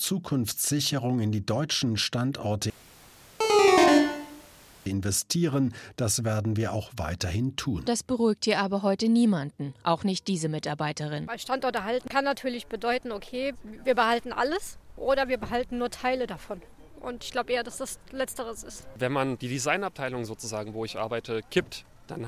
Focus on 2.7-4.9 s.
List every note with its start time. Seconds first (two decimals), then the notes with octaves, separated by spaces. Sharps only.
3.40 A4
3.50 G#4
3.59 G4
3.68 F#4
3.78 D#4 F4
3.87 D4